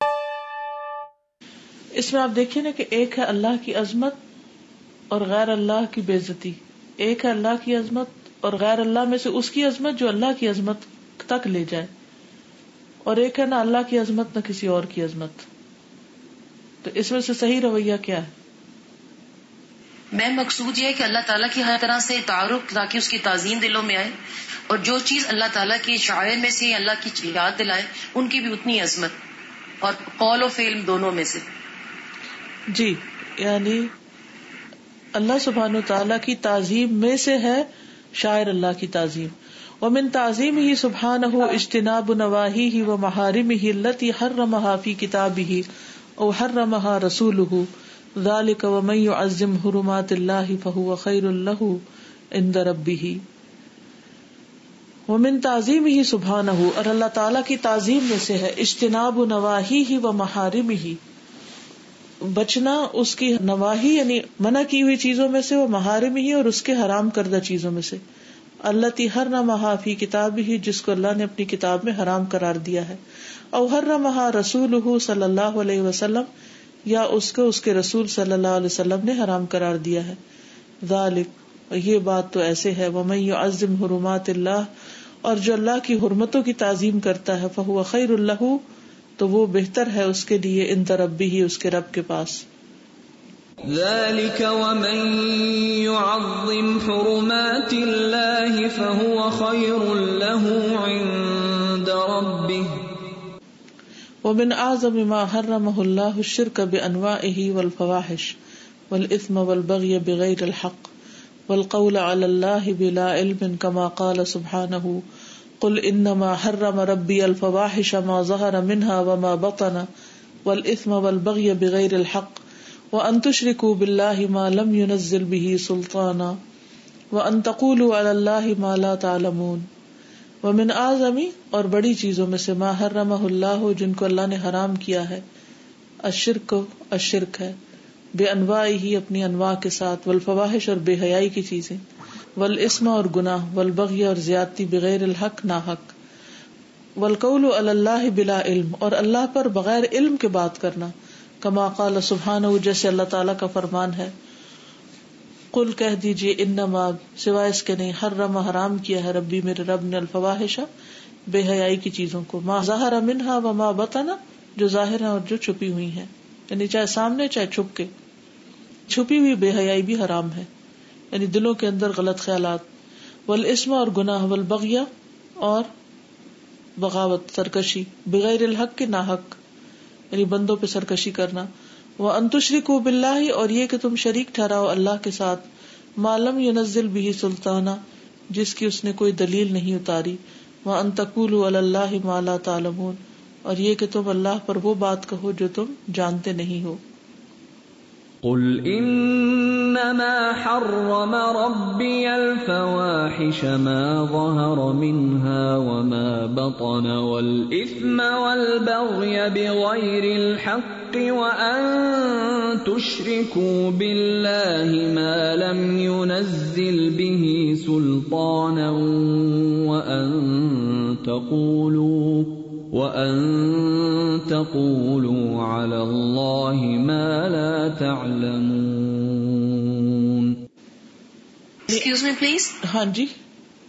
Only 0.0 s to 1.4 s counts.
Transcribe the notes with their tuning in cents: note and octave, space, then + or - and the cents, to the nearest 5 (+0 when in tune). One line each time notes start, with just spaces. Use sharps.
D5 +0 A5 -30